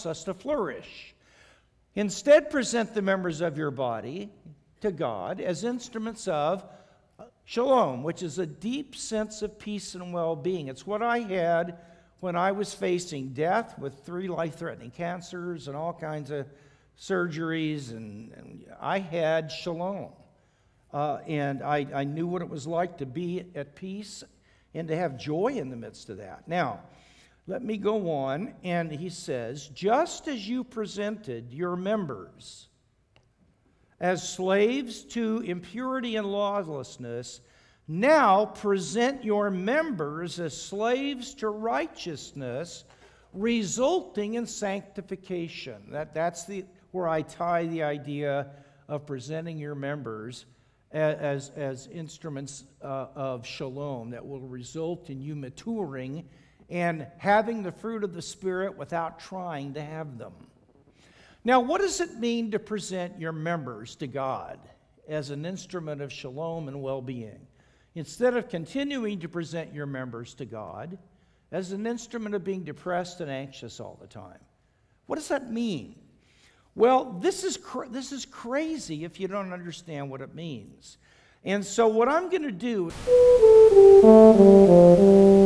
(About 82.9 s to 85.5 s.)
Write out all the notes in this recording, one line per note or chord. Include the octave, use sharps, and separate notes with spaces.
B4
A4
G4
A3
G3
F3
G3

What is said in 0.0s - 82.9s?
us to flourish. Instead, present the members of your body to God as instruments of shalom, which is a deep sense of peace and well being. It's what I had when I was facing death with three life threatening cancers and all kinds of surgeries, and, and I had shalom. Uh, and I, I knew what it was like to be at peace and to have joy in the midst of that. Now, let me go on, and he says, just as you presented your members as slaves to impurity and lawlessness, now present your members as slaves to righteousness, resulting in sanctification. That, that's the, where I tie the idea of presenting your members as, as, instruments uh, of shalom that will result in you maturing and having the fruit of the Spirit without trying to have them. Now, what does it mean to present your members to God as an instrument of shalom and well being? Instead of continuing to present your members to God as an instrument of being depressed and anxious all the time. What does that mean? Well, this is, cr- this is crazy if you don't understand what it means. And so, what I'm going to do